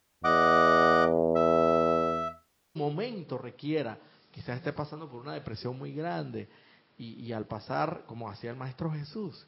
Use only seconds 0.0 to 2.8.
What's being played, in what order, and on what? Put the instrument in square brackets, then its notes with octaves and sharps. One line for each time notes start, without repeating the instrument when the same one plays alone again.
[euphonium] E2 [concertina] D#5 F#5 D6
[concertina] E5